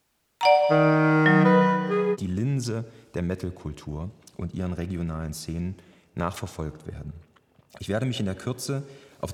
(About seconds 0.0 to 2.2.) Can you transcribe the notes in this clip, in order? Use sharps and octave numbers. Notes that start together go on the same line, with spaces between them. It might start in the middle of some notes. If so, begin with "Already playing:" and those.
D5 F#5 A#5
D#3
F#3
B4
G#4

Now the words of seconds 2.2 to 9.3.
die Linse der Metalkultur und ihren regionalen Szenen nachverfolgt werden. Ich werde mich in der Kürze auf